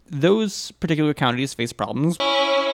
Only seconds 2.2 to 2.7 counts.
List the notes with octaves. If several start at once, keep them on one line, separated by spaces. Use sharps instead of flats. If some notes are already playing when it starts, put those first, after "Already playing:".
Already playing: C#4 E4